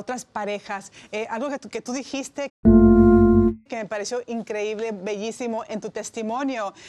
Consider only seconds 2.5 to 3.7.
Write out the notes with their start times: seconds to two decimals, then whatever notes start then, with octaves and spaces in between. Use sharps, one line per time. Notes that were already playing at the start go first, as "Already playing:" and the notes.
2.65 G1 F#2 A3 A#3 F4